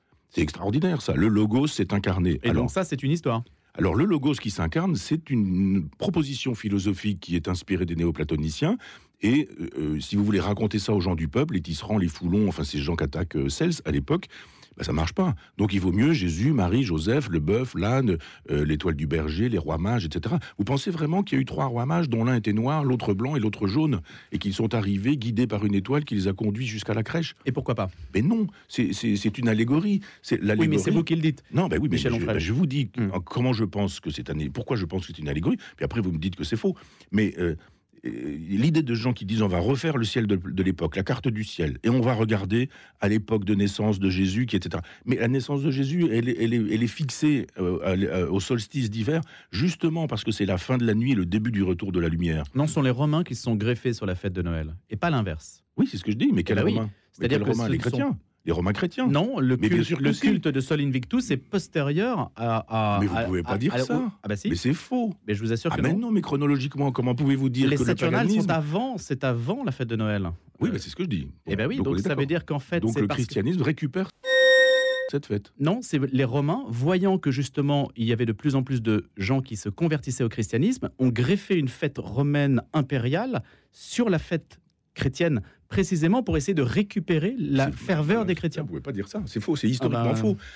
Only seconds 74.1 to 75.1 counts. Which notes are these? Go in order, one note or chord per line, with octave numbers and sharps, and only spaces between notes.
C5 A#6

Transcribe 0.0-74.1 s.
C'est extraordinaire ça. Le logos s'est incarné. Et donc ça, c'est une histoire. Alors le logos qui s'incarne, c'est une proposition philosophique qui est inspirée des néoplatoniciens. Et euh, euh, si vous voulez raconter ça aux gens du peuple, les tisserands, les foulons, enfin ces gens qui attaquent euh, Cels à l'époque, bah, ça marche pas. Donc il vaut mieux Jésus, Marie, Joseph, le bœuf, l'âne, l'étoile du berger, les rois mages, etc. Vous pensez vraiment qu'il y a eu trois rois mages dont l'un était noir, l'autre blanc et l'autre jaune, et qu'ils sont arrivés guidés par une étoile qui les a conduits jusqu'à la crèche? Et pourquoi pas? Mais non, c'est une allégorie. C'est oui, mais c'est vous qui le dites. Non, ben oui, mais je, ben, je, vous dis hmm. comment je pense que c'est un, pourquoi je pense que c'est une allégorie. Puis après vous me dites que c'est faux. Mais euh, l'idée de gens qui disent on va refaire le ciel de, de l'époque, la carte du ciel, et on va regarder à l'époque de naissance de Jésus, qui etc. Mais la naissance de Jésus, elle, est- elle est, elle est fixée euh, euh, au solstice d'hiver, justement parce que c'est la fin de la nuit, et le début du retour de la lumière. Non, ce sont les Romains qui se sont greffés sur la fête de Noël, et pas l'inverse. Oui, c'est ce que je dis, mais quels bah oui. Romains Mais C'est-à-dire que Romains ce Les chrétiens? Les Romains chrétiens Non, le Mais bien culte, sûr le si. de Sol Invictus est postérieur à. à- Mais vous à- pouvez pas à- dire à- ça. Ah bah si. Mais c'est faux Mais je vous assure Ah que mais non. non, mais chronologiquement, comment pouvez-vous dire les que le Saturnales paganisme... sont avant, c'est avant la fête de Noël. Oui, Euh, mais c'est ce que je dis. Eh ben oui, on donc, ça veut dire qu'en fait, Donc le que- christianisme récupère